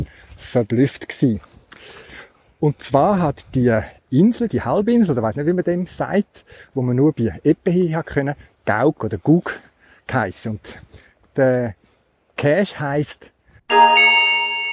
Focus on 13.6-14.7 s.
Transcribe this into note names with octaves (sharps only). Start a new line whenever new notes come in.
A#3 D#4 G#4 D#5 F7
C#7 F7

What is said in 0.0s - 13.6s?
verblüfft gewesen. Und zwar hat die Insel, die Halbinsel, oder weiß nicht, wie man dem sagt, wo man nur bei Eppe hin können, Gauk oder Gug geheissen. Und der Cache heisst,